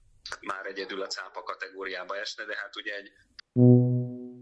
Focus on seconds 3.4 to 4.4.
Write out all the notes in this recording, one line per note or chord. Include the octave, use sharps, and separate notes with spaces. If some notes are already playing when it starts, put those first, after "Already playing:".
B2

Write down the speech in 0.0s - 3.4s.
már egyedül a cápa kategóriába esne, de hát ugye egy